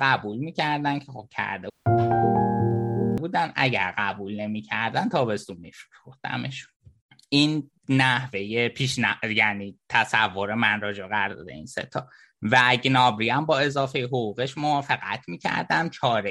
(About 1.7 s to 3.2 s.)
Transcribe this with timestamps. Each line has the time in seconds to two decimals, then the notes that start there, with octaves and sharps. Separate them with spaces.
1.86 A#2 F5
2.11 G5
2.22 G3 A#3
2.35 G#5
2.59 A#2
2.96 G3 A#3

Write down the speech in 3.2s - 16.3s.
بودن اگر قبول نمی‌کردن تابستون میفروختمشون این نحوه پیش یعنی تصور من راجع قرار داده این ستا و گنابری هم با اضافه حقوقش موافقت می‌کردم چاره